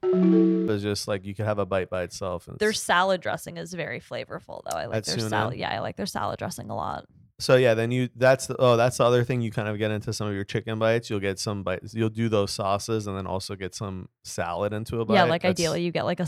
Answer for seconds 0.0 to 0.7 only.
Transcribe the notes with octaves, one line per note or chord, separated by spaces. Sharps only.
F#4
F#3
E4
A4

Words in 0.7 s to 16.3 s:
is just like you could have a bite by itself. And Their salad dressing is very flavorful, though. I like At their Sunnin? salad. Yeah, I like their salad dressing a lot. So yeah, then you that's the, oh that's the other thing you kind of get into some of your chicken bites. You'll get some bites. You'll do those sauces and then also get some salad into a bite. yeah, like That's- ideally you get like a